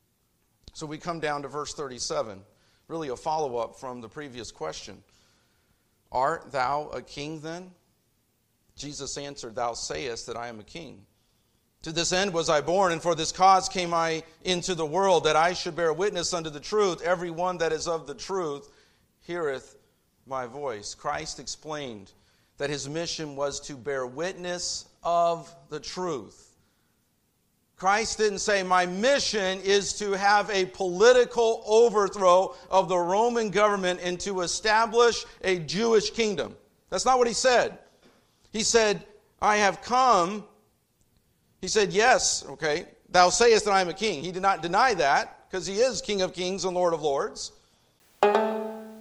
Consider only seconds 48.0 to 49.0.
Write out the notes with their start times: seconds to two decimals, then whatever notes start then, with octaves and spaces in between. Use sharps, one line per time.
48.23 G#3
48.35 A3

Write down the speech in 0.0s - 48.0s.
So we come down to verse 37, really a follow up from the previous question. Art thou a king then? Jesus answered, Thou sayest that I am a king. To this end was I born, and for this cause came I into the world, that I should bear witness unto the truth. Every one that is of the truth heareth my voice. Christ explained that his mission was to bear witness of the truth. Christ didn't say, My mission is to have a political overthrow of the Roman government and to establish a Jewish kingdom. That's not what he said. He said, I have come. He said, Yes, okay, thou sayest that I am a king. He did not deny that because he is King of kings and Lord of lords.